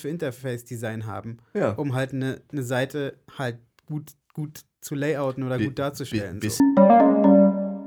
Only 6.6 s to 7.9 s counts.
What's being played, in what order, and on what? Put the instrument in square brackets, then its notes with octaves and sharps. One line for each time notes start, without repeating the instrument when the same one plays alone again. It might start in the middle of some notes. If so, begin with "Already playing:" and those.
Already playing: [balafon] C#4
[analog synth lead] G3 [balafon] C#5
[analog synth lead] A#3
[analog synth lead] G#3 [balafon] C#4
[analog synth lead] G3 [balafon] C#4